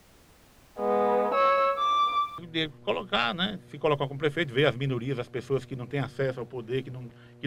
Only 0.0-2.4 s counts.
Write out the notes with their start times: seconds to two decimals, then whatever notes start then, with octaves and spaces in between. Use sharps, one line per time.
0.79 G#3 B3
1.34 C#5 E6
1.78 D6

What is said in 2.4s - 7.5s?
de colocar, né? Se colocar como prefeito, ver as minorias, as pessoas que não têm acesso ao poder, que não, que